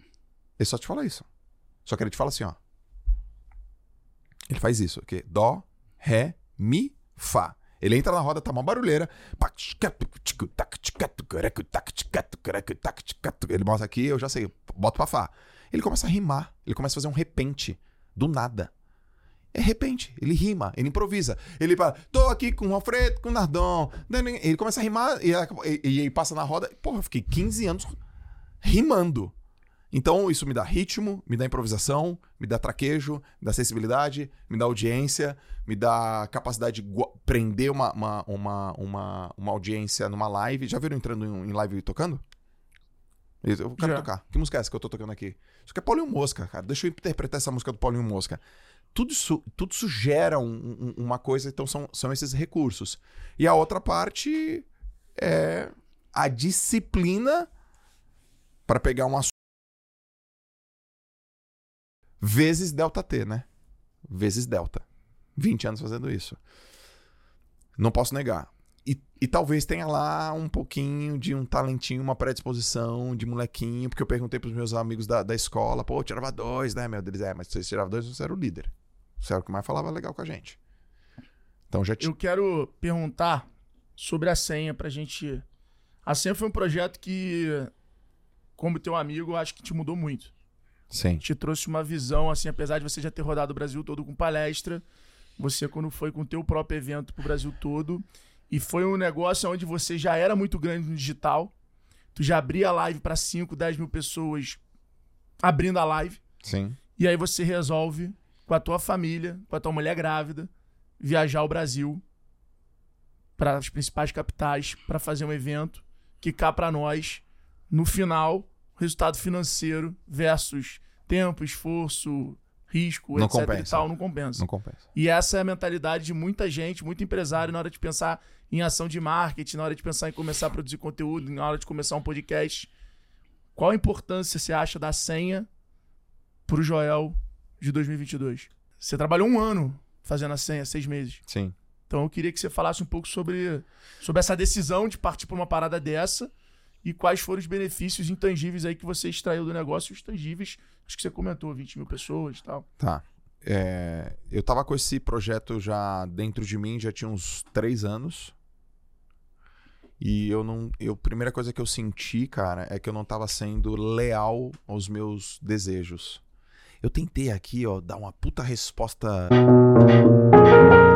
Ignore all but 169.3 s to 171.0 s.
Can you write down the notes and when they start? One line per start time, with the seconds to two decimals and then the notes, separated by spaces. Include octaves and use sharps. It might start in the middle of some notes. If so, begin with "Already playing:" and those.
Already playing: B2
169.48 B2
169.76 A#2
170.05 A#2
170.33 F2 G#4
170.52 A#4
170.61 F2
170.71 A#4